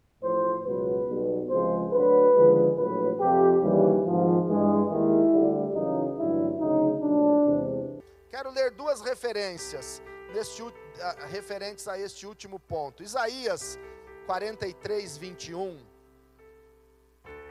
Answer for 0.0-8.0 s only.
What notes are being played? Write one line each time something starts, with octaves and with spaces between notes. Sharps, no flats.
A1 A2 F3 C5
C#2 B2 F#3 B4
B1 B2 G3
C#2 C3 F3 G#3 C5
D2 D3 F#3 B4
D#2 D3 F3 G#3
A#1 A2 F#3 B4
F2 C3 F3 G4
D#2 C#3 E3 G3
G#1 G#2 F3
G2 E3 G#3
D#2 D#3 G#3 E4
D2 D3 G3
F#2 C#3 E3 D#4
A1 G2 D3 F#3 E4
D2 C#3 F#3 D#4
A#1 A2 F#3 D4
E2 C3 E3 G#3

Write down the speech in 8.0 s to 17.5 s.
Quero ler duas referências neste, referentes a este último ponto. Isaías 43, 21.